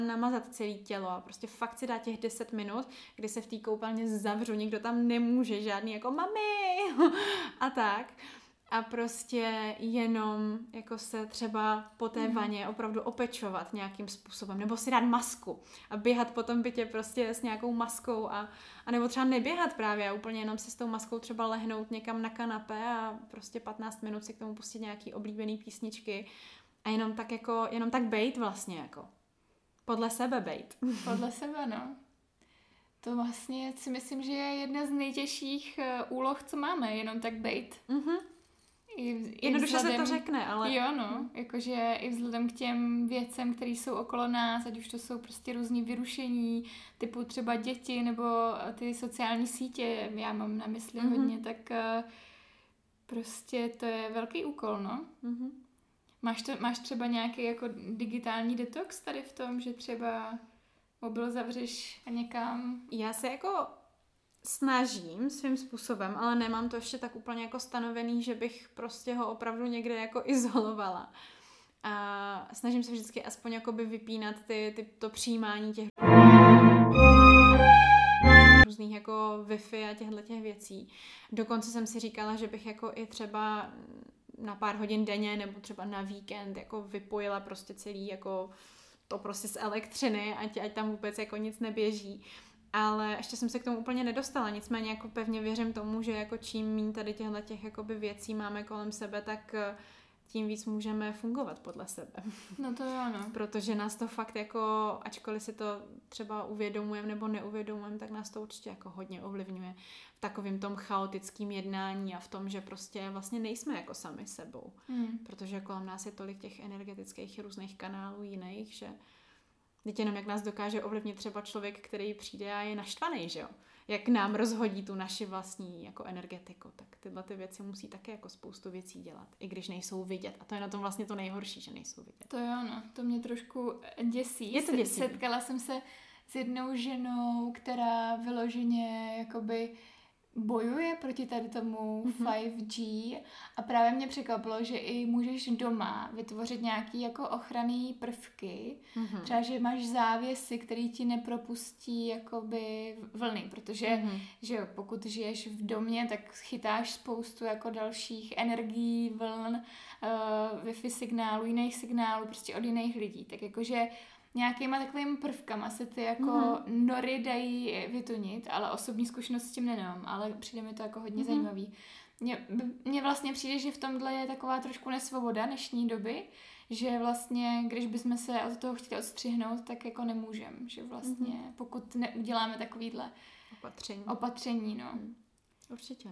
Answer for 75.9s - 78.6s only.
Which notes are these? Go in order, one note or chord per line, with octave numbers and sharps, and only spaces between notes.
A#2 E3 A3 A#3 F4
C#2 C4 D#6
G5 G#5
D#2 C4 A6 C7